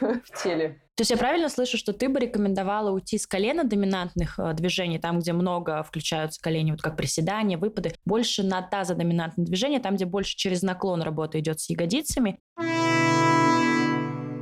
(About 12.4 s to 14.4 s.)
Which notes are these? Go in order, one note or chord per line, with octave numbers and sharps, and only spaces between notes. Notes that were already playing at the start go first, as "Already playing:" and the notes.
B2 D3 E4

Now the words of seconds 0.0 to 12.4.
в теле. То есть я правильно слышу, что ты бы рекомендовала уйти с колена доминантных э, движений, там, где много включаются колени, вот как приседания, выпады, больше на тазодоминантные движения, там, где больше через наклон работа идет с ягодицами.